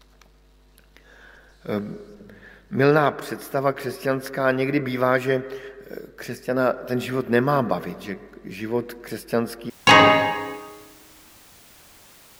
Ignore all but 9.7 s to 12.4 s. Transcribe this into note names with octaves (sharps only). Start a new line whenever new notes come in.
D#4 G#4 C#5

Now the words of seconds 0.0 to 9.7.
Ehm, milná představa křesťanská někdy bývá, že eh, křesťana ten život nemá bavit, že život křesťanský